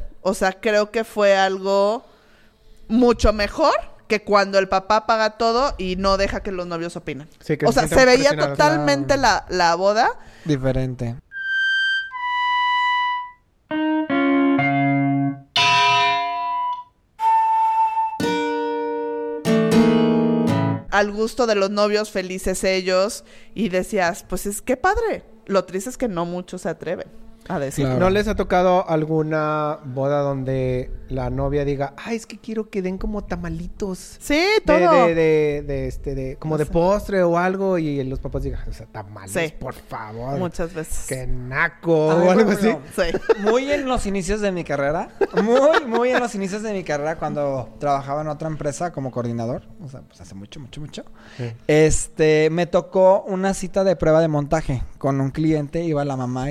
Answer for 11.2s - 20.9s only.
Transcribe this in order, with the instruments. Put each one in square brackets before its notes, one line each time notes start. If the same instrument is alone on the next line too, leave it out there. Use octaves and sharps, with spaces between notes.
[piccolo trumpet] G6
B5
[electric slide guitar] D#4
C#4 F4
C#3 F5
[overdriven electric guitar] F5 B5
[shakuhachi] A5
[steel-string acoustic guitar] D4 A#4
E3 A3 D4
E3 A3 A#3 D#4 G#4
A2 C#3 E3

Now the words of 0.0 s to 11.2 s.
o sea, creo que fue algo mucho mejor que cuando el papá paga todo y no deja que los novios opinen. Sí, que o se sea, se veía totalmente la, la boda Diferente.